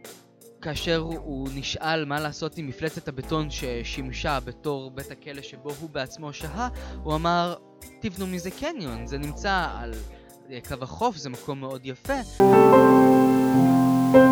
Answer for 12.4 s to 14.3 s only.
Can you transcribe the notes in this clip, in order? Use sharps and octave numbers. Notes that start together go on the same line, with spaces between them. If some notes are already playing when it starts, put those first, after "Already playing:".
Already playing: C3 G3 G4
A3 A4
C4 C5
C3 F3
C4 C5